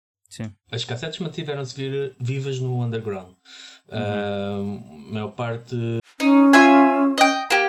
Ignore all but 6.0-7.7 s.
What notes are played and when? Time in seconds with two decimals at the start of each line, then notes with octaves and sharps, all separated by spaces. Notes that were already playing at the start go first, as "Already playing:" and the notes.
6.20 C#4 D#4
6.53 F4 E5 G#5
7.18 D#5 G5
7.50 A#3 G4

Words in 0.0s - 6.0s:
Sim. As cassetes mantiveram-se vivas no underground. Uhum. Uh, maior parte,